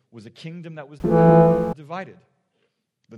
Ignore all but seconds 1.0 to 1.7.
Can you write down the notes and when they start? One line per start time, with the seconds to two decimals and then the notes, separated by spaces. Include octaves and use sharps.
1.04 E3 F3 A3
1.27 F3